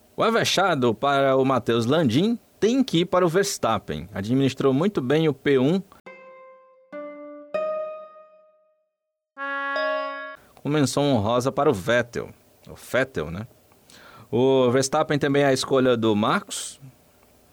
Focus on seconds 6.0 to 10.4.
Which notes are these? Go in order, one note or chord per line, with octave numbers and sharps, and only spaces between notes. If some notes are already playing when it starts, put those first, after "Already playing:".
C5
D4
D#5
C#4
D#5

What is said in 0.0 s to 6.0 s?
O avexado para o Matheus Landim tem que ir para o Verstappen. Administrou muito bem o P1